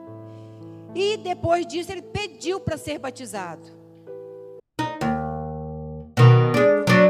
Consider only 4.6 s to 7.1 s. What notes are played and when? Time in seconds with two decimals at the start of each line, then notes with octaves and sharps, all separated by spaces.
4.79 D#4
5.01 D#2
6.17 B2 D#3
6.54 G#3 D4
6.87 F#3 D4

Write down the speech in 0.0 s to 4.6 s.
E depois disso, ele pediu para ser batizado.